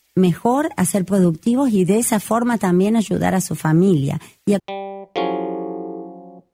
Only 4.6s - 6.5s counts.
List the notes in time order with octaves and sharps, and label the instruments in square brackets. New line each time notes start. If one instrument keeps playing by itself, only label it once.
[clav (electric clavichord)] G3
[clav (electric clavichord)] F3 F#3 C#4 [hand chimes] E4 G4 A4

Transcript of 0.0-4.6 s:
mejor, a ser productivos y de esa forma también ayudar a su familia y a